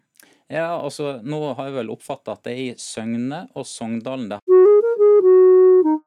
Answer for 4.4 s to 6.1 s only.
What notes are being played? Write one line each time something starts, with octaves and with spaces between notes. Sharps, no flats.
F#4
G#4
A#4
G#4
F#4
D#4